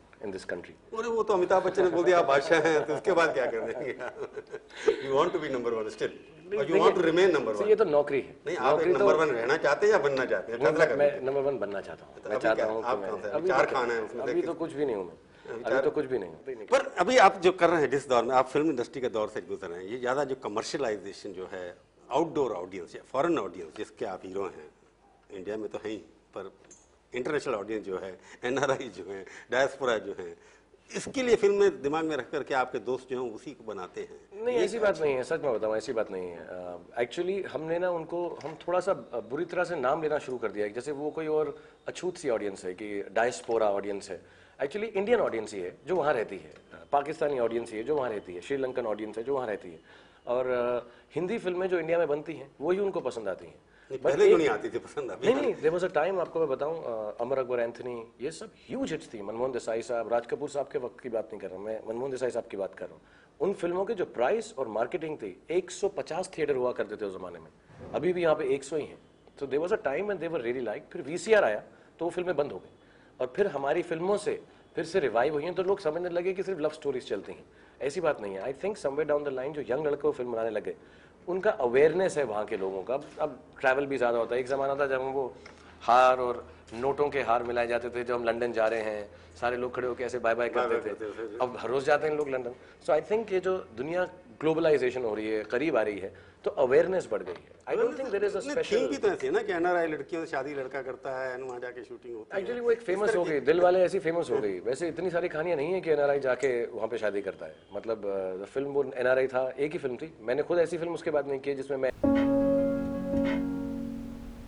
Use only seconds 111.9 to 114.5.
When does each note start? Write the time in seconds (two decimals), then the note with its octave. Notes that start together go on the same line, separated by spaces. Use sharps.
112.04 A#3 C#4
112.22 C#3
112.40 F#3
112.57 F4
112.76 F#3
112.94 F#3
113.13 A#3 C#4
113.31 A#3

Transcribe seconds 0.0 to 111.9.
in this country अरे वो तो अमिताभ बच्चन ने बोल दिया आप बादशाह हैं तो उसके बाद क्या कर देंगे? You want to be number one still you want to remain number one ये तो नौकरी है। नहीं आप एक नंबर वन रहना चाहते हैं या बनना चाहते हैं? मैं, नंबर वन बनना चाहता हूँ। तो मैं चाहता हूँ चार तो- खान हैं उसमें अभी तो कुछ भी नहीं हूँ मैं। अभी तो कुछ भी नहीं। पर अभी आप जो कर रहे हैं जिस दौर में आप फ़िल्म इंडस्ट्री के दौर से गुजर रहे हैं ये ज़्यादा जो कमर्शियलाइजेशन जो है आउटडोर ऑडियंस या फॉरेन ऑडियंस जिसके आप हीरो हैं इंडिया में तो हैं ही पर इंटरनेशनल ऑडियंस जो है एनआरआई जो है डायस्पोरा जो है इसके लिए फ़िल्म में दिमाग में रख करके आपके दोस्त जो हैं उसी को बनाते हैं। नहीं ऐसी बात नहीं है सच में बताऊँ ऐसी बात नहीं है। एक्चुअली uh, हमने ना उनको हम थोड़ा सा बुरी तरह से नाम लेना शुरू कर दिया जैसे वो कोई और अछूत सी ऑडियंस है कि डायस्पोरा ऑडियंस है। एक्चुअली इंडियन ऑडियंस ही है जो वहाँ रहती है। पाकिस्तानी ऑडियंस ही है जो वहाँ रहती है। श्रीलंकन ऑडियंस है जो वहाँ रहती है। और हिंदी फ़िल्में जो इंडिया में बनती हैं वही उनको पसंद आती हैं। पहले क्यों नहीं आती थी पसंद? अभी नहीं नहीं वॉज़ अ टाइम आपको मैं बताऊँ अमर अकबर एंथनी ये सब ह्यूज हिट्स थी। मनमोहन देसाई साहब राज कपूर साहब के वक्त की बात नहीं कर रहा हूँ मैं। मनमोहन देसाई साहब की बात कर रहा हूँ। उन फ़िल्मों के जो प्राइस और मार्केटिंग थी 150 थिएटर हुआ करते थे उस जमाने में। अभी भी यहाँ पे 100 ही हैं। तो there was a time and they're really like फिर वीसीआर आया तो वो फ़िल्में बंद हो गई। और फिर हमारी फ़िल्मों से फिर से रिवाइव हुई हैं तो लोग समझने लगे कि सिर्फ़ लव स्टोरीज चलती हैं। ऐसी बात नहीं है। I think someway down the line जो यंग लड़के वो फ़िल्म बनाने लगे उनका अवेयरनेस है वहाँ के लोगों का। अब अब ट्रैवल भी ज़्यादा होता है। एक ज़माना था जब हम वो हार और नोटों के हार मिलाए जाते थे जब हम लंदन जा रहे हैं सारे लोग खड़े होकर ऐसे बाय बाय करते थे। अब हर रोज जाते हैं लोग लंदन। सो आई थिंक ये जो दुनिया ग्लोबलाइजेशन हो रही है करीब आ रही है तो अवेयरनेस बढ़ गई है। I don't think there is a special भी तो ऐसी है ना कि एनआरआई लड़कियों से शादी लड़का करता है वहाँ जाके शूटिंग होती है। एक्चुअली वो एक फ़ेमस हो गई दिल वाले ऐसी फ़ेमस हो गई। वैसे इतनी सारी कहानियाँ नहीं है कि एनआरआई जाके वहाँ पे शादी करता है। मतलब फ़िल्म वो एनआरआई था एक ही फ़िल्म थी। मैंने खुद ऐसी फ़िल्म उसके बाद नहीं की जिसमें मैं